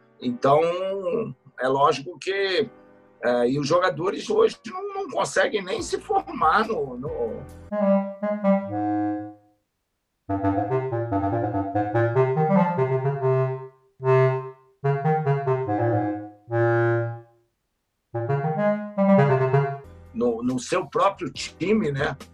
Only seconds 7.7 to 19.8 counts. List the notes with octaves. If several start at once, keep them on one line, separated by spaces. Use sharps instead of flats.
G#3
G3
G#3
G3
G#2
G2
G2
G#2
C3
A#2
G2
G2
A#2
G#2
G2
G#2
A#2
C3
D#3
G3
F3
C3
C3
C#3
C3
C3
C#3
D#3
C#3
C3
G#2
A#2
G#2
A#2
A#2
C#3
D#3
G#3
G3
G3
C#3
C3
C3
C#3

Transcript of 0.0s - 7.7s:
Então, é lógico que. É, e os jogadores hoje não, não, conseguem nem se formar no, no,